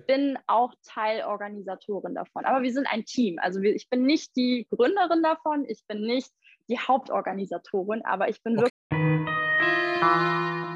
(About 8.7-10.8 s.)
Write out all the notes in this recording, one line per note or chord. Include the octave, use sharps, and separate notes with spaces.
D#3 B4
D#5
E4 F4 E5
E3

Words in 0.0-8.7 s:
bin auch Teilorganisatorin davon. Aber wir sind ein Team. Also wir, ich bin nicht die Gründerin davon, ich bin nicht die Hauptorganisatorin, aber ich bin okay.